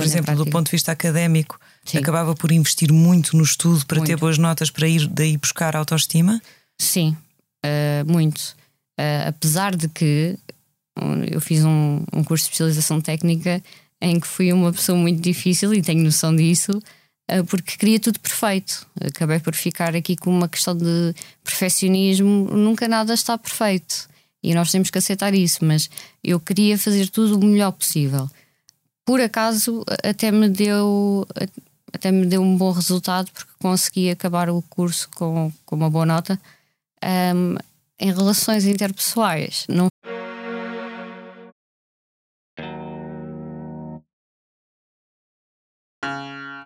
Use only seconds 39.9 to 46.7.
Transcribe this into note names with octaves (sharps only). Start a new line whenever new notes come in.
F#3 A#3
D#2 F#3
C#3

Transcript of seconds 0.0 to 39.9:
exemplo, do ponto de vista académico, Sim. acabava por investir muito no estudo para muito. ter boas notas para ir daí buscar autoestima? Sim, uh, muito. Uh, apesar de que eu fiz um, um curso de especialização técnica em que fui uma pessoa muito difícil e tenho noção disso, uh, porque queria tudo perfeito. Acabei por ficar aqui com uma questão de perfeccionismo, nunca nada está perfeito. E nós temos que aceitar isso, mas eu queria fazer tudo o melhor possível. Por acaso, até me deu até me deu um bom resultado porque consegui acabar o curso com, com uma boa nota. Um, em relações interpessoais, não